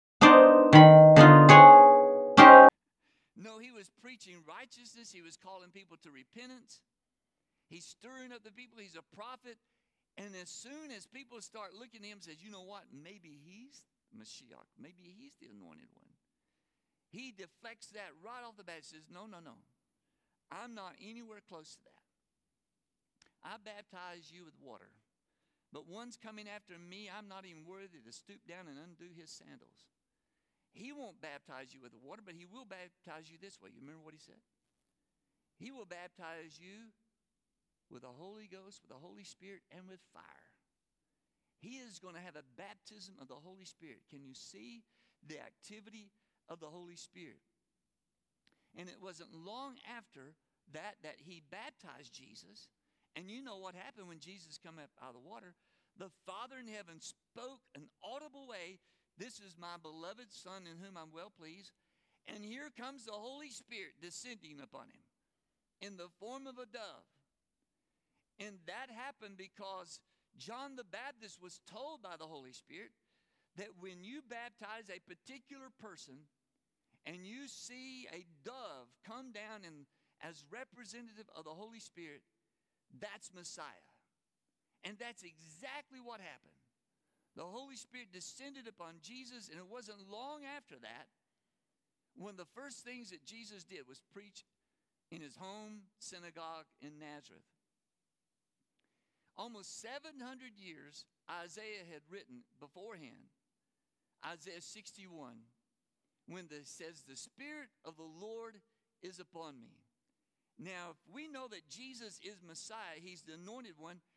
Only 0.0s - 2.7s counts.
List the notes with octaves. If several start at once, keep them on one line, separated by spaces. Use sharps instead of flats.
B3 D4 D#4 C5 D5
D#3 B5
D3 B3 D#4 F4
G#4 C#5 F#5 G#5
C#4 D#4 G4 A#4 C5